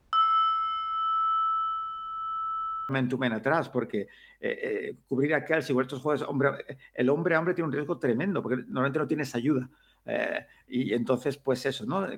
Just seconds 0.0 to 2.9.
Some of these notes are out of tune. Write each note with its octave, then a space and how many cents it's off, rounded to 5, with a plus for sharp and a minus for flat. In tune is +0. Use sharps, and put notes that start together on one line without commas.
E6 -5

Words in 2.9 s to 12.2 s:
men to men atrás, porque eh, eh, cubrir a Kelsey o estos juegos, hombre, el hombre a hombre tiene un riesgo tremendo, porque normalmente no tienes ayuda. Eh, y entonces, pues eso, ¿no?